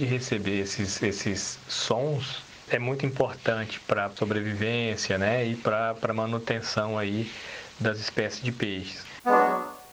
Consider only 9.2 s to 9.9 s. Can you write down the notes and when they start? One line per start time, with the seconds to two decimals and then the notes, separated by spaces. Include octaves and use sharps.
9.26 B3
9.29 G#3
9.32 D4
9.35 F#4
9.38 F#3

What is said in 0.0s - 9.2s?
receber esses, esses sons é muito importante para a sobrevivência né, e para a manutenção aí das espécies de peixes.